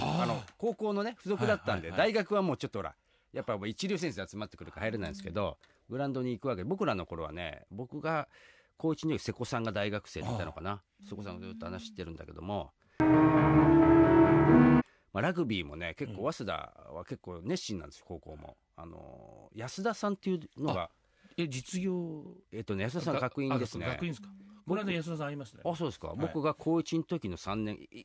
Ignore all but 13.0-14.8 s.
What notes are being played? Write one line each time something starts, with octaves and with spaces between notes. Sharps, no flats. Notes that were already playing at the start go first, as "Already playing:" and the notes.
Already playing: E1 C3 D#4
D#3
D2
D3 E4
E1
F#3
D2
D#3 B3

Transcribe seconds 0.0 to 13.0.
あの高校のね付属だったんで、大学はもうちょっとほらやっぱ一流選手集まってくるから入れないんですけど、グラウンドに行くわけ僕らの頃はね僕が高一の時瀬古さんが大学生だったのかな。瀬古さんがずっと話してるんだけども、